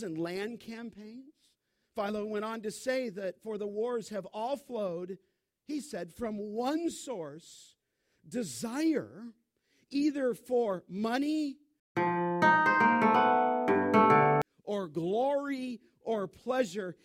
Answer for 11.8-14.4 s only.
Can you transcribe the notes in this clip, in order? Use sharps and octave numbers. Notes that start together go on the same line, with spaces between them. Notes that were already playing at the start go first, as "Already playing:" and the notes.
F3
D#4
C5
A#3
A3
B3
G2
A3
D3